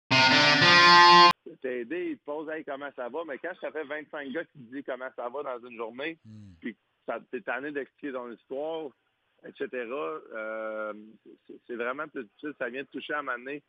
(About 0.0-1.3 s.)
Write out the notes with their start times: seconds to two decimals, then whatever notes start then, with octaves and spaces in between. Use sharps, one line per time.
0.12 C3
0.31 D3
0.62 F3